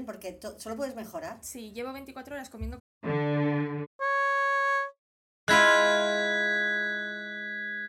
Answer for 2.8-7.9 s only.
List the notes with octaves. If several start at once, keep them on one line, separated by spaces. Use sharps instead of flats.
D3
C#5
G#3 E4 F4 F#6 G#6 B6